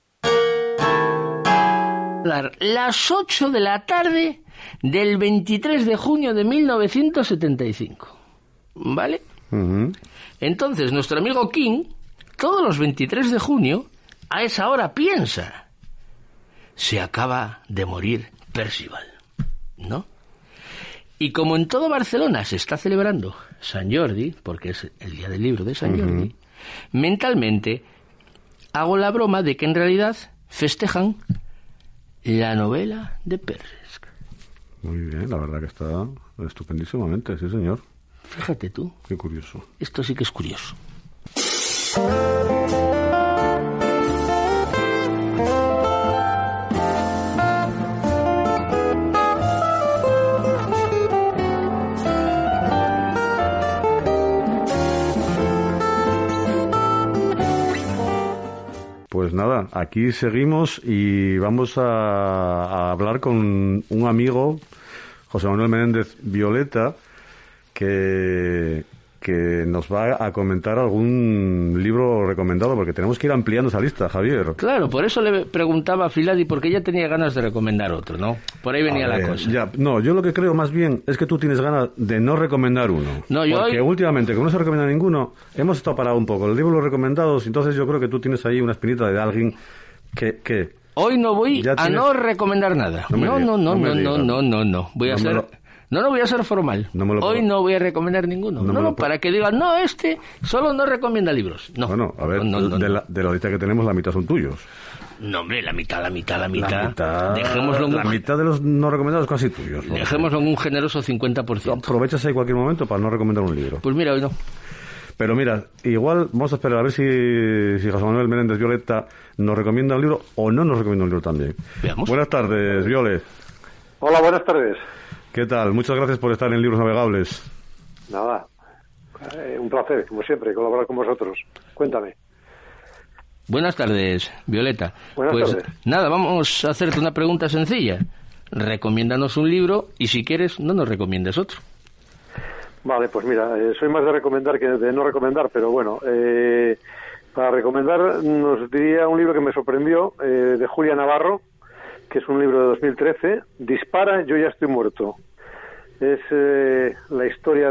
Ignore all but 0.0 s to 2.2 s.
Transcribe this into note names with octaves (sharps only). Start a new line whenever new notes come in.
A#3 A#4 F#5 A#5
C3 D#3 A3 E4
F#3 E4 G4 G#4